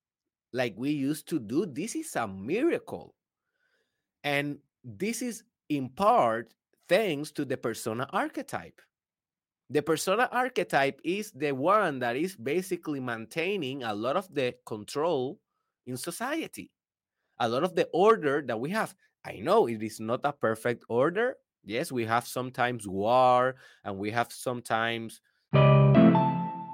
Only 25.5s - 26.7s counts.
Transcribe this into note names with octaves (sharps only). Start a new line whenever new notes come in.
C#2 C#3 G4 B4 D5 D#5
F3 A3 C4 E4 E5
A5